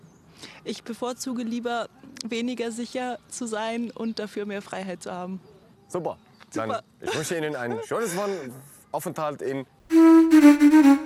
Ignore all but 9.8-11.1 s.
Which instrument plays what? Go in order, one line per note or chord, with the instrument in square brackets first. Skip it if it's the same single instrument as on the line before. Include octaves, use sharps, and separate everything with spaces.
[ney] E4
D#4
D4
D4
D#4
C#4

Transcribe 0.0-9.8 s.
ich bevorzuge lieber weniger sicher zu sein und dafür mehr Freiheit zu haben. Super. Dann Super. ich wünsche Ihnen einen schönen Won- Aufenthalt in